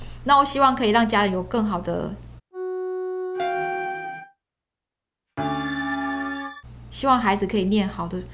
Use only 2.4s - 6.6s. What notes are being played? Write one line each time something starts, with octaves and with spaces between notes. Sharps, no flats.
F#4
F5 G5
D2 C#4 D6 A6